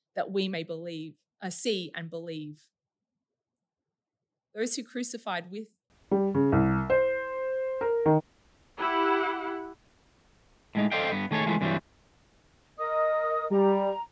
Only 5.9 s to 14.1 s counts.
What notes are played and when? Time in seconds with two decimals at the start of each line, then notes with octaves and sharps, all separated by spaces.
6.11 G3
6.34 C#3
6.52 C2
6.90 C5
7.81 A#4
8.06 D#3
8.78 E4 G4 F#5
10.75 A2 G#3 D#4
10.92 A4 C5 D5 D#5 F5 G5
11.12 G2 B3
11.31 D#3 A3 G#4 A4 C#5
11.46 E3 F3 G#3 A3 B3
11.61 G2 C3 E3 F#3 G3
12.78 A#4 D#5 D#6
13.51 G3 A#5